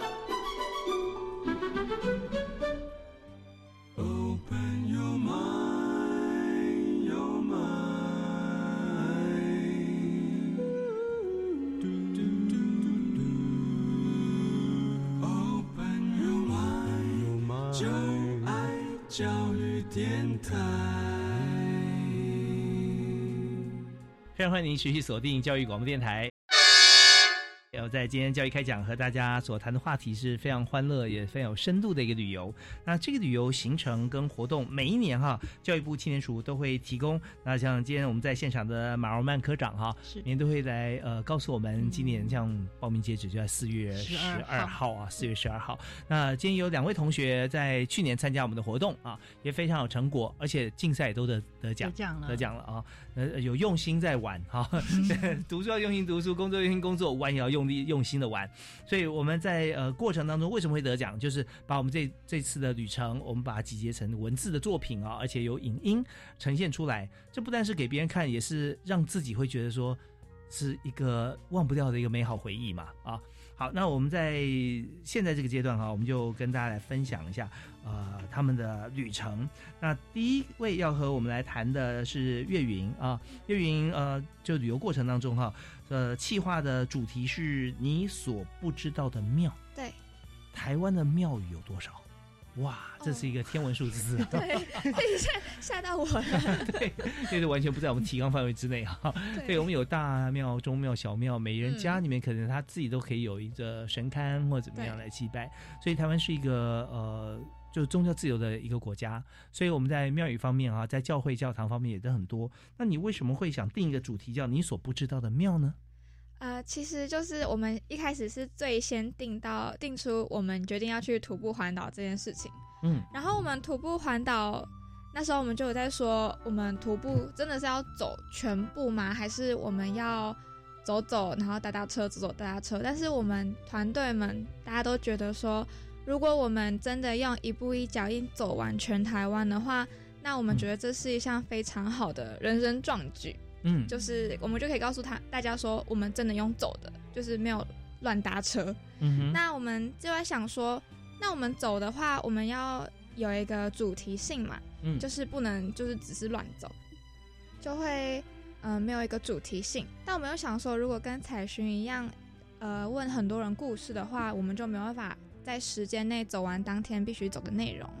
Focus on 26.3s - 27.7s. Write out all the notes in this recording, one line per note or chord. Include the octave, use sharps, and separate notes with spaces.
F4 F#4 G#4 D5 F#5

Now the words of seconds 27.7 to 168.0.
呃，在今天教育开讲和大家所谈的话题是非常欢乐也非常有深度的一个旅游。那这个旅游行程跟活动，每一年哈，教育部青年署都会提供。那像今天我们在现场的马荣曼科长哈，是年都会来呃告诉我们，今年像报名截止就在四月十二号啊，四月十二号。那今天有两位同学在去年参加我们的活动啊，也非常有成果，而且竞赛也都得得奖，得奖了，得奖了啊！呃，有用心在玩哈，读书用心读书，工作用心工作，玩也要用力用心的玩。所以我们在呃过程当中为什么会得奖，就是把我们这这次的旅程，我们把它集结成文字的作品啊，而且有影音呈现出来。这不但是给别人看，也是让自己会觉得说是一个忘不掉的一个美好回忆嘛啊。好，那我们在现在这个阶段哈，我们就跟大家来分享一下呃他们的旅程。那第一位要和我们来谈的是岳云啊，岳云呃，就旅游过程当中哈，呃，企划的主题是你所不知道的庙。对，台湾的庙宇有多少？哇，这是一个天文数字，对，吓吓到我了，对，这是完全不在我们提纲范围之内哈。对，我们有大庙、中庙、小庙，每人家里面可能他自己都可以有一个神龛或怎么样来祭拜，所以台湾是一个呃，就宗教自由的一个国家，所以我们在庙宇方面啊，在教会教堂方面也都很多。那你为什么会想定一个主题叫你所不知道的庙呢？呃，其实就是我们一开始是最先定到定出我们决定要去徒步环岛这件事情。嗯，然后我们徒步环岛那时候我们就有在说，我们徒步真的是要走全部吗？还是我们要走走，然后搭搭车，走走搭搭车？但是我们团队们大家都觉得说，如果我们真的用一步一脚印走完全台湾的话，那我们觉得这是一项非常好的人生壮举。嗯，就是我们就可以告诉他大家说，我们真的用走的，就是没有乱搭车。嗯那我们就在想说，那我们走的话，我们要有一个主题性嘛，嗯，就是不能就是只是乱走，就会呃没有一个主题性。但我们又想说，如果跟彩巡一样，呃问很多人故事的话，我们就没有办法。在时间内走完当天必须走的内容。